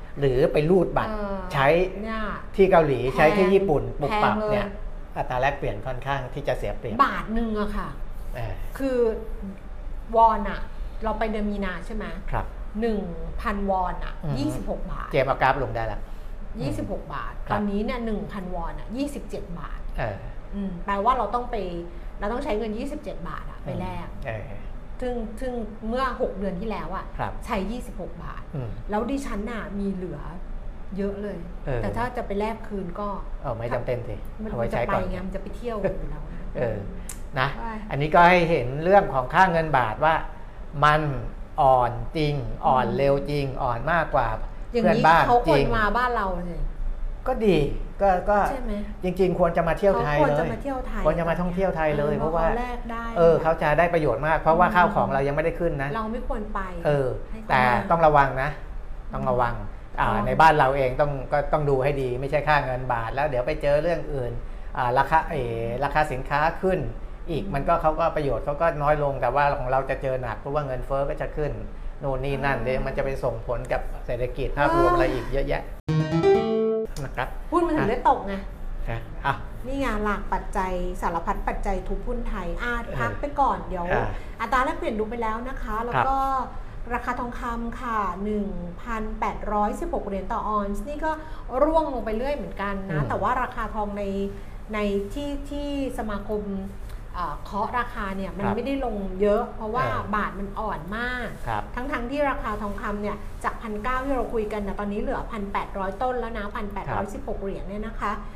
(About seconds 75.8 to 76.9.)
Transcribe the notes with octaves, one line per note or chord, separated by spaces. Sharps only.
D#3
D#4
E3
G4
A3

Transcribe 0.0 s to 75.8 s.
หรือไปรูดบัตรเออใช้เนี่ยที่เกาหลีแพงใช้ที่ญี่ปุ่นปุกปับแพงเลยเนี่ยอัตราแลกเปลี่ยนค่อนข้างที่จะเสียเปรียบบาทหนึ่งอะค่ะเออคือวอนอะเราไปเดือนมีนาใช่ไหมครับหนึ่งพันวอนอะอืมยี่สิบหกบาท เจมส์เอากราฟลงได้แล้วยี่สิบหกบาทครับตอนนี้เนี่ยหนึ่งพันวอนอะยี่สิบเจ็ดบาทเอออืมแปลว่าเราต้องไป เราต้องใช้เงิน 27 บาทอะไปแลกเออ ซึ่งซึ่ง เมื่อ 6 เดือนที่แล้วอะครับใช้ 26 บาทอืมแล้วดิฉันน่ะมีเหลือ เยอะเลยเออแต่ถ้าจะไปแลกคืนก็เออไม่จำเป็นสิมันเอาไว้จะใช้ไปก่อนไงมันจะไปเที่ยวอยู่แล้วนะเออนะใช่อันนี้ก็ให้เห็นเรื่องของค่าเงินบาทว่ามันอ่อนจริงอ่อนเร็วจริง อ่อนมากกว่าอย่างเพื่อนนี้บ้านเขาจควริรงมาบ้านเราสิก็ดีก็ก็ใช่ไหมจริง ๆ ควรจะมาเที่ยวไทยเขาควรเลจะยมาเที่ยวไทยควรจะมาท่องเที่ยวไทยเลย เพราะว่าแลกได้เออเขาจะได้ประโยชน์มาก เพราะว่าข้าวของเรายังไม่ได้ขึ้นนะ เราไม่ควรไป เออให้เขาแต่มาต้องระวังนะต้องระวังอ่าอ๋อในบ้านเราเองต้องก็ต้องดูให้ดี ไม่ใช่ค่าเงินบาท แล้วเดี๋ยวไปเจอเรื่องอื่นอ่าราคาเออราคาสินค้าขึ้นอีกมันก็เขาก็ประโยชน์เขาก็น้อยลงแต่ว่าของเราจะเจอหนักเพราะว่าเงินเฟ้อก็จะขึ้นโน่นนี่นั่นเดี๋ยวมันจะไปส่งผลกับเศรษฐกิจภาพรวมอะไรอีกเยอะแยะ